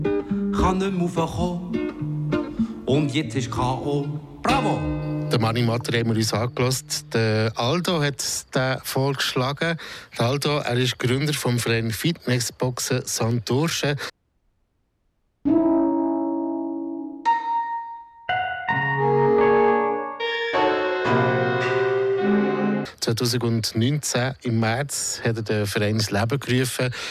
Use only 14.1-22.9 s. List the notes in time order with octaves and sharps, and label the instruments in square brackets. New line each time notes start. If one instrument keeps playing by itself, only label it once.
[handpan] C#4 D#4 E4
[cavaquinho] A#5
[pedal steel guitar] F5 F#5
C#3 A3 A#5
[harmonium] A#3 G#4
[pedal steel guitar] D4 C#5
[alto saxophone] A#4 [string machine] G#6 A6
[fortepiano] D#4 C#5 A5 [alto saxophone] F#4 [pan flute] A4 [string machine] C5
[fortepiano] A#1 C3 [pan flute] A#3
[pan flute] G4
[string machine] D3 G#3 C4 [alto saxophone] F#4